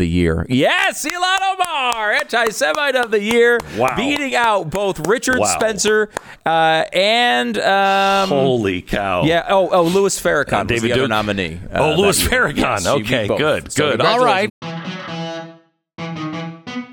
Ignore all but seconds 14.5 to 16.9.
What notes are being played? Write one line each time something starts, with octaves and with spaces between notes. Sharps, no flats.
E3
F#3
E3
E3
D#3
E3
B3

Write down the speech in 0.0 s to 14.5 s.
the Year. Yes, Ilhan Omar, Anti-Semite of the Year, Wow. beating out both Richard Wow. Spencer uh, and um, Holy cow! yeah. Oh, oh, Louis Farrakhan Uh, was David the other nominee. Oh, uh, Louis that. Farrakhan. Yes, Okay, good, So good. All right,